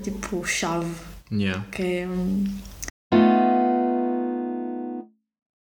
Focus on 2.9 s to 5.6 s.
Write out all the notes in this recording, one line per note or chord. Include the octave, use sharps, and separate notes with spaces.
A3 B3 D#4 F4